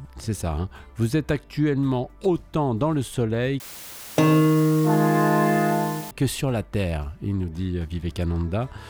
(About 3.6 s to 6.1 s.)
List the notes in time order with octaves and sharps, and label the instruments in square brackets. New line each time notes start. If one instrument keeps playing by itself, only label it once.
[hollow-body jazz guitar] D#3
[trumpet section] G#3 F4 A5